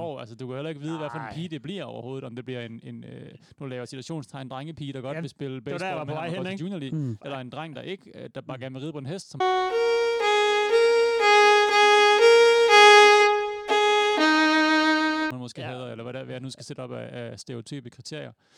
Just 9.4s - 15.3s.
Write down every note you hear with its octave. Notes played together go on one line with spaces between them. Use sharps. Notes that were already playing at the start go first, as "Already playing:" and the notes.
Already playing: F#4
A#4
G#4
A#4
G#4
G#4
A#4
G#4
G#4
D#4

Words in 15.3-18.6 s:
man måske Ja. hedder, eller hvad, der, hvad jeg nu skal sætte op af, af stereotype kriterier.